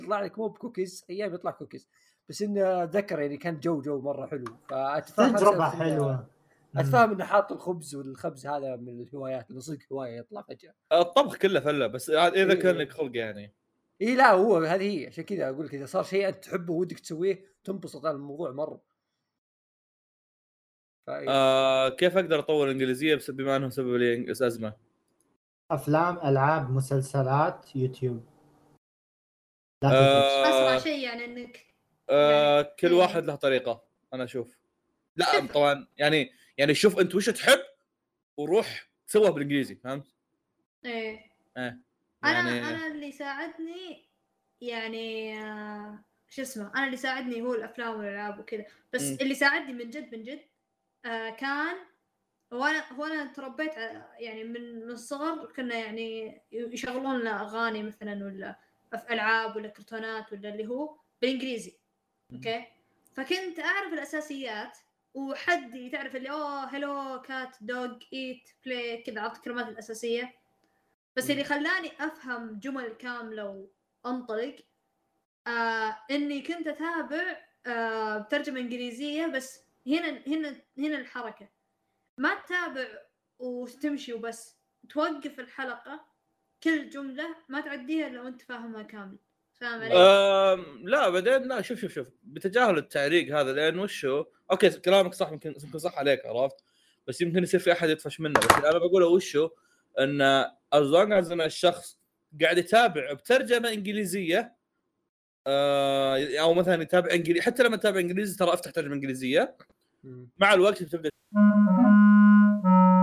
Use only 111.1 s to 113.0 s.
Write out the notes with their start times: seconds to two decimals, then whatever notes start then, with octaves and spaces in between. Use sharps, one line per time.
111.35 G#3
111.52 G#3
111.67 F#3
111.78 B3
111.84 G#3
112.63 F#3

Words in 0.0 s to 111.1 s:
يطلع لك مو بكوكيز أيام يطلع كوكيز. بس إنه أتذكر يعني كان جو جو مرة حلو. فاتفهم سالفة إنه- حلوة. اتفهم إنه حاط الخبز والخبز هذا من الهوايات اللي صدق هواية يطلع فجأة. الطبخ كله فلة بس إذا إيه. كان لك خلق يعني. اي لا هو هذه هي. عشان كذا أقول لك إذا صار شيء أنت تحبه ودك تسويه تنبسط على الموضوع مرة. آه كيف أقدر أطور الانجليزيه بما أنه سبب لي أزمة أفلام ألعاب مسلسلات يوتيوب لا آه. اسرع شيء يعني انك آه كل إيه. واحد له طريقة أنا أشوف لا طبعا يعني يعني شوف أنت وش تحب وروح سوها بالإنجليزي فهمت؟ إيه إيه أنا يعني أنا اللي ساعدني يعني آه، شو اسمه أنا اللي ساعدني هو الأفلام والألعاب وكذا بس مم. اللي ساعدني من جد من جد كان هو أنا هو أنا تربيت على- يعني من من الصغر كنا يعني يشغلون لنا أغاني مثلا ولا ألعاب ولا كرتونات ولا اللي هو بالإنجليزي. أوكي؟ فكنت أعرف الأساسيات وحد تعرف اللي أوه hello cat dog eat play كذا عرفت الكلمات الأساسية. بس اللي خلاني أفهم جمل كاملة وأنطلق آه إني كنت أتابع آه بترجمه إنجليزية بس هنا هنا هنا الحركة. ما تتابع وتمشي وبس. توقف الحلقة كل جملة ما تعديها إلا وأنت فاهمها كامل. فاهم علي؟ لا بعدين لا شوف شوف شوف. بتجاهل التعريق هذا لأن وشو؟ أوكي كلامك صح يمكن يمكن صح عليك عرفت؟ بس يمكن يصير في أحد يطفش منه. بس أنا بقوله وشو؟ إن as long as الشخص قاعد يتابع بترجمة إنجليزية أو مثلا يتابع انجليزي حتى لما تتابع إنجليزي ترى أفتح ترجمة إنجليزية. مع الوقت بتبدأ